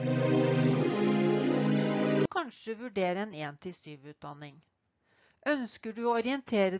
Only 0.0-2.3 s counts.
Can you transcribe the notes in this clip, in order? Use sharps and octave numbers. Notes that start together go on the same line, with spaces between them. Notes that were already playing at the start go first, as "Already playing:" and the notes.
Already playing: C3 D#3 B3 D#4 C5
G4
D3 G#3 C4 F4 G#4
D3 G#3 C4 D#4 B4
G4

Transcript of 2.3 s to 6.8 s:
kanskje vurdere en 1-7-utdanning. Ønsker du å orientere